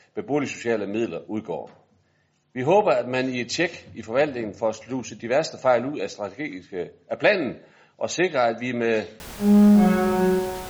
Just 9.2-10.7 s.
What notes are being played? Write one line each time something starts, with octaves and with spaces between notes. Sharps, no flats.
G#3
F#3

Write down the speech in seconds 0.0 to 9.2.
med boligsociale midler udgår. Vi håber, at man i et tjek i forvaltningen får sluset de værste fejl ud af, strategiske, af planen, og sikrer, at vi med